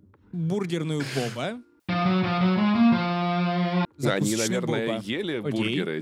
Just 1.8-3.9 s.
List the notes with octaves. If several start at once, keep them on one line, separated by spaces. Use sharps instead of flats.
F3
F#3
F3
F#3
G#3
A#3
F3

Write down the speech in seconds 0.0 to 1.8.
бургерную Боба.